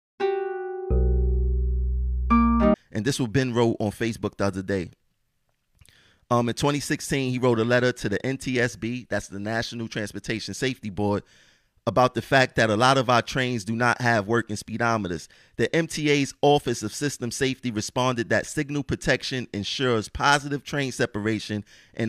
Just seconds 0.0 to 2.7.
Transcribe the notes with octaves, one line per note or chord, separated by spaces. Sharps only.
F#4 G4
B1
A#3 D6
D#3 G3 D#4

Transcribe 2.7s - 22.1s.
And this what Ben wrote on Facebook the other day. Um, in 2016, he wrote a letter to the NTSB, that's the National Transportation Safety Board, about the fact that a lot of our trains do not have working speedometers. The MTA's Office of System Safety responded that signal protection ensures positive train separation and